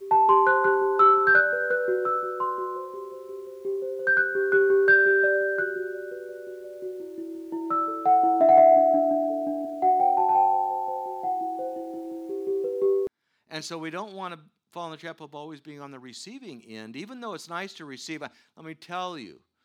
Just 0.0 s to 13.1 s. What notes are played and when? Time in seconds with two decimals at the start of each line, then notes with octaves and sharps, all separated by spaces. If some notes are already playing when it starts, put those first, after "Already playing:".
Already playing: G4
0.11 G4 A5
0.29 G4 C6
0.46 C5 F#6
0.64 G4 F#6
0.81 G4
0.99 G4 E6
1.17 G4
1.27 G6
1.34 D5 F#6
1.53 B4
1.70 B4 F#6
1.88 F#4
2.05 F#4 E6
2.23 F#4
2.40 F#4 C6
2.58 F#4
2.76 C5
2.94 G4
3.12 C5
3.29 G4
3.47 C5
3.65 G4
3.82 C5
3.99 C5
4.07 G6
4.17 G4 F#6
4.35 G4
4.52 G4 F#6
4.70 G4
4.87 D5 G6
5.06 G4
5.24 D5
5.41 G4
5.58 F#4 F#6
5.76 F#4
5.94 D5
6.11 B4
6.29 D5
6.47 F#4
6.64 D5
6.82 F#4
7.00 E4
7.18 E4
7.35 E4
7.52 E4
7.70 D5 E6
7.88 A4
8.06 A4 F#5
8.23 E4
8.40 D4 E5
8.49 F#5
8.57 D4 E5
8.76 D4
8.94 D4
9.11 D4
9.30 A4
9.47 D4
9.64 D4
9.82 F#4 F#5
10.00 C5 G5
10.17 F#4 A5
10.29 A5
10.35 C5 G5
10.53 C5
10.70 C5
10.88 C5
11.06 F#4
11.23 E4 F#5
11.41 E4
11.59 C5
11.76 E4
11.94 E4
12.11 E4
12.29 G4
12.47 G4
12.64 B4
12.82 G4